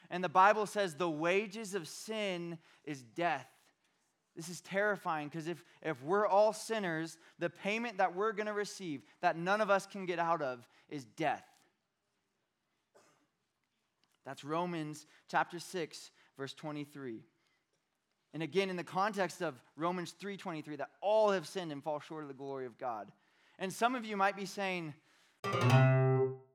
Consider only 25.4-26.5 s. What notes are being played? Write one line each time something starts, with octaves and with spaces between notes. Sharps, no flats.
G3
F3
B2
C3